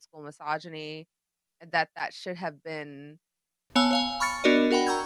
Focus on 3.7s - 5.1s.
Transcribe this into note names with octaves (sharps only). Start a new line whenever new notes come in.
B3 C#5 F5 G#5 A5 E6
C#5 F5 G#5
B5 C#6 F6 A6 C#7
B3 D4 F#4 A#4 D5 D#5
F#4 A#4 F#5 G5 B5
A#5 C#6 E6 G6 G#6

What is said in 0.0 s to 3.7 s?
school misogyny, and that that should have been